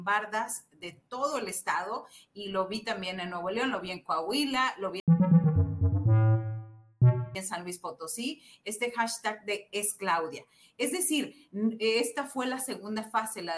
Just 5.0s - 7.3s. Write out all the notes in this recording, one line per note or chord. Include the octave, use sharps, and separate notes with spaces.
E3
F#3
E3
D#3
F#2
F#2
G2
A2
B2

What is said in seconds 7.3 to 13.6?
en San Luis Potosí, este hashtag de es Claudia. Es decir, esta fue la segunda fase, la